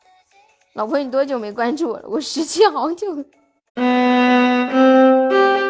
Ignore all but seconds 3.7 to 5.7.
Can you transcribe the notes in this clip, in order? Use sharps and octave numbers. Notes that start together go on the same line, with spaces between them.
B3
C4
G4